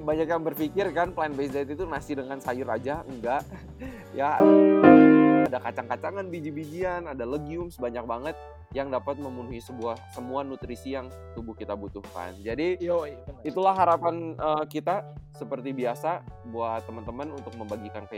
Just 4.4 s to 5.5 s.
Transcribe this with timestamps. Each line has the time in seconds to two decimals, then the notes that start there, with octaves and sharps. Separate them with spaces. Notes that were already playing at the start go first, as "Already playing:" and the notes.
Already playing: G3 D#4 G4
4.82 D#3 C4 F4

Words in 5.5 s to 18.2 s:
ada kacang-kacangan biji-bijian ada legumes banyak banget yang dapat memenuhi sebuah semua nutrisi yang tubuh kita butuhkan. Jadi itulah harapan uh, kita seperti biasa buat teman-teman untuk membagikan ke